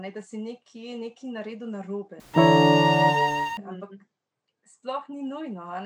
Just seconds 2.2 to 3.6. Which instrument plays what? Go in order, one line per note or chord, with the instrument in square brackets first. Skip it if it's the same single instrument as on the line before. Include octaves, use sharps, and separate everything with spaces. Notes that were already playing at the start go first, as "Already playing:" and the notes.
[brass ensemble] D3 [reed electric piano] E3 E4 C#5 [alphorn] D4 [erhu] A#5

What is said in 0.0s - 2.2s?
ne, da si nekaj, nekaj naredil na robe.